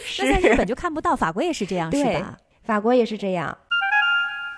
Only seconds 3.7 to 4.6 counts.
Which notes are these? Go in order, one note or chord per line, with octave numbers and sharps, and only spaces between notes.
F6
G5
G#5
F6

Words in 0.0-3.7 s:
那在日本就看不到，法国也是这样，是吧？法国也是这样。